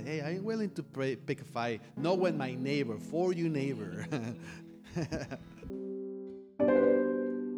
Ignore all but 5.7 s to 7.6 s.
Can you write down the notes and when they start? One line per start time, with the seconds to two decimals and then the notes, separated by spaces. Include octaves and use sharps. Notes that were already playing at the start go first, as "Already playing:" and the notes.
Already playing: G3 C4
6.59 B2 G3 D4 D5
6.68 C5
6.75 B4
6.83 C5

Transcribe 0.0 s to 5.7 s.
"Hey, I'm willing to pray, pick a fight, not with my neighbor, for you neighbor."